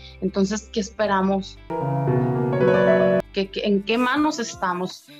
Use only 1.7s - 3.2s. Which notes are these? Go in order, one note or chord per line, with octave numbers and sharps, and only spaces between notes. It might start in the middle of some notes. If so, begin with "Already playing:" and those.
Already playing: E3 A#4
C#3
B2
A#3
C#5
F#3 B4
C#5
D5
F#3 E5
D5